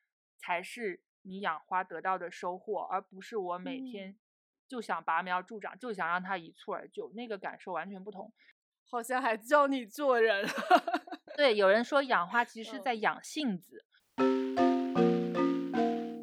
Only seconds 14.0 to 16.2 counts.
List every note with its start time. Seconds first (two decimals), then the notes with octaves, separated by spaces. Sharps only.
14.18 C4 G4 C5
14.57 C4 F4 C5 F5
14.95 F3 A#3 F4 A#4
15.35 C#4 F4 C5
15.74 A#3 D#4 A#4 F5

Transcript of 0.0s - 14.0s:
才是你养花得到的收获，而不是我每天就想拔苗助长，就想让它一蹴而就，那个感受完全不同。好像还教你做人。对，有人说养花其实是在养性子。